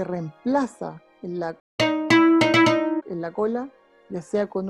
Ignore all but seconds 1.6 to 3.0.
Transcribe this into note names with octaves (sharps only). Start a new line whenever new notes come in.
D#4
E4
D#4
E4
D#4